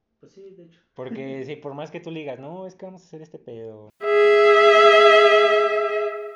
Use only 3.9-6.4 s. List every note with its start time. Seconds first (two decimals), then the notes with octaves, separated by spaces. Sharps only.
4.05 G#4 E5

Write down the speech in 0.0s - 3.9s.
Pues sí, de hecho. Porque si por más que tú digas, no, es que vamos a hacer este pedo,